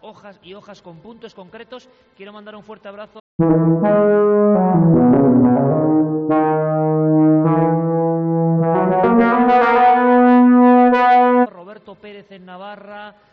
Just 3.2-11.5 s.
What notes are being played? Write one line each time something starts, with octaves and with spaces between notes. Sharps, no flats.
E3
D#3
E3
G#3
F#3
E3
B2
C#3
B2
B2
C#3
D#3
D#3
E3
E3
F#3
F#3
A#3
A#3
B3
B3
A#3
B3
B3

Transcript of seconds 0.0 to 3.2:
hojas y hojas con puntos concretos. Quiero mandar un fuerte abrazo